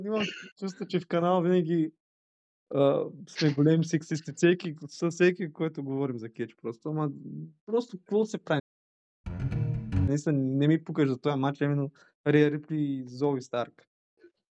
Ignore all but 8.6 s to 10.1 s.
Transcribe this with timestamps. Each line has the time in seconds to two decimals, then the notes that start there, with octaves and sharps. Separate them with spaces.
9.26 F2
9.40 F#2 C3
9.51 A#2 D#3
9.74 A3
9.92 F#2 D3